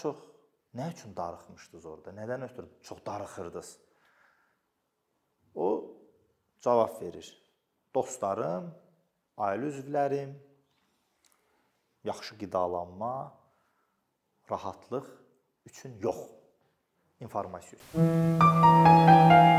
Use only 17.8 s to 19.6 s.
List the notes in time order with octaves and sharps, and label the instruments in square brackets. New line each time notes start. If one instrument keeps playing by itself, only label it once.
[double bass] E3
[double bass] E3 [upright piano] D6
[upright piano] A#5
G#5
G5
F5